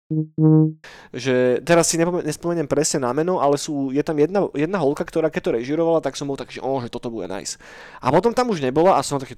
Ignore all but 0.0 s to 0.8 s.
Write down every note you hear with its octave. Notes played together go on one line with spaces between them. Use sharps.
D#3
D#3